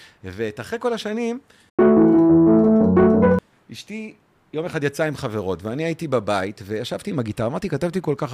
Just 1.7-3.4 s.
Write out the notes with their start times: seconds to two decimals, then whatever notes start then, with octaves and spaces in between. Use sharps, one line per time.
1.79 A3 F#4
1.96 E3
2.13 E3
2.29 E2
2.46 A3
2.63 A3
2.80 F#2
2.97 A3 F#4
3.13 F#2
3.22 B4